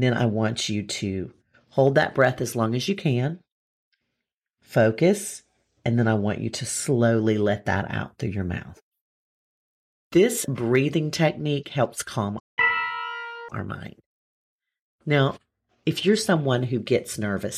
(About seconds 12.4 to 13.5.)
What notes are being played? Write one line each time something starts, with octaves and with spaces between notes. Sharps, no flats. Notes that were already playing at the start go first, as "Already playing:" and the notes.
A#4 B5 E6